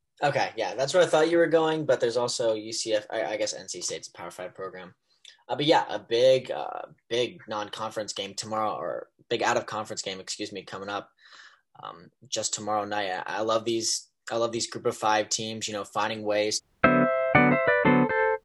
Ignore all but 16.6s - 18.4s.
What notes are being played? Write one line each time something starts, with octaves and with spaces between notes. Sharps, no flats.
D3 F#3 B3 C5 E5
D3 F#3 B3 D5 F#5
C5 E5
B4 D5
D3 F#3 B3 A4 C5
A4 C5